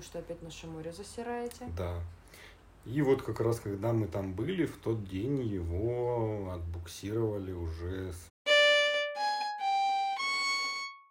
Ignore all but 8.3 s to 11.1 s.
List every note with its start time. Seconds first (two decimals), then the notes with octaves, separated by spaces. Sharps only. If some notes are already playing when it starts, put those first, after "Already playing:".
8.47 D5
9.17 G#5
9.61 G5
10.19 C#6